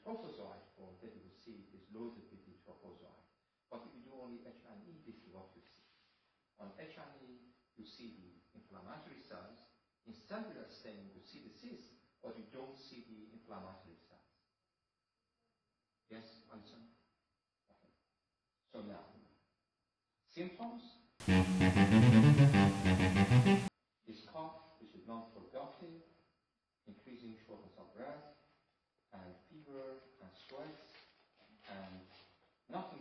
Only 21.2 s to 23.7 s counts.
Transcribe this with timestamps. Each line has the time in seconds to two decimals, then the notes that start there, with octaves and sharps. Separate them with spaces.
21.29 F#2
21.61 F#2
21.76 G2
21.91 A2
22.02 B2
22.12 A2
22.23 D3
22.37 C#3
22.53 G2
22.85 F#2
22.99 F#2
23.15 G2
23.31 B2
23.46 G3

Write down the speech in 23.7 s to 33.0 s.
is cough, which is non-productive, increasing shortness of breath, and fever and sweat, and nothing